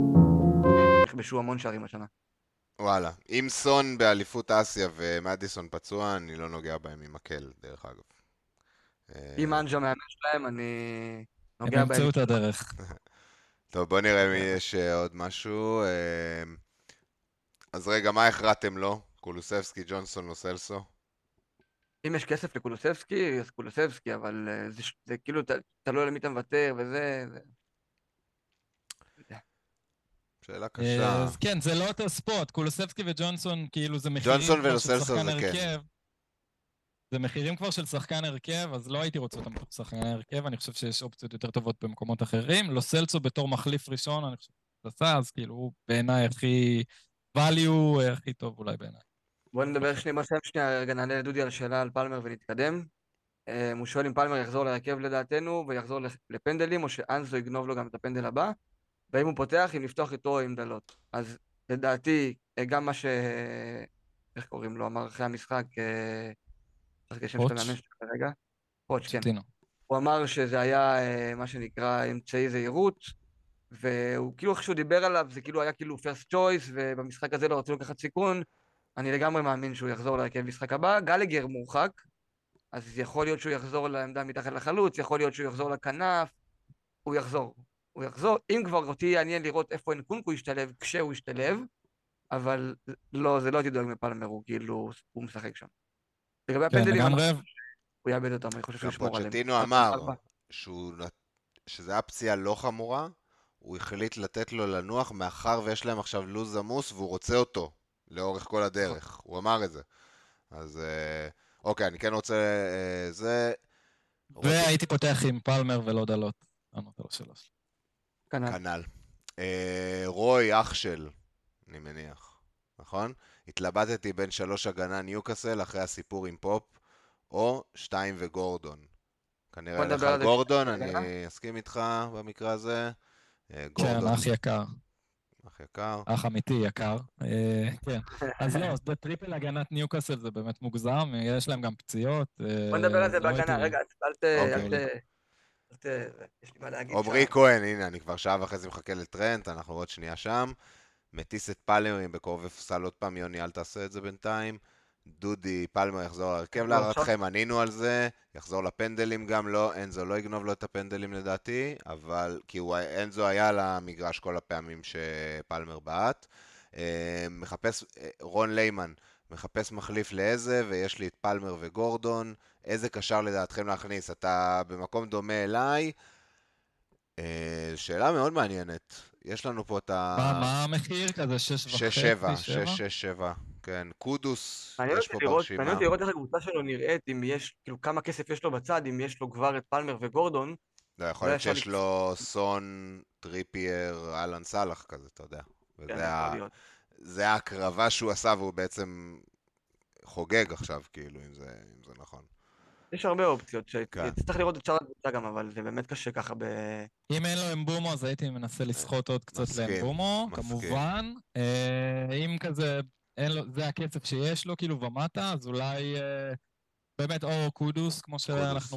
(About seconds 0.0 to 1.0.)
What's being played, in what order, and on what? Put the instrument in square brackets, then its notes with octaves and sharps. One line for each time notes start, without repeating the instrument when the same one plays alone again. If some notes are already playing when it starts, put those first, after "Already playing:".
Already playing: [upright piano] C#3 F3 A3
E2
F3
[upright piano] F#2 [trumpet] C5